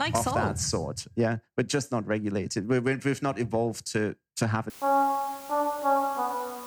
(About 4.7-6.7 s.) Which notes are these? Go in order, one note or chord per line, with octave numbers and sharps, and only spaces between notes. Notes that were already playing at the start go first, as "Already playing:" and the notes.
C#4
D4
C#4
B3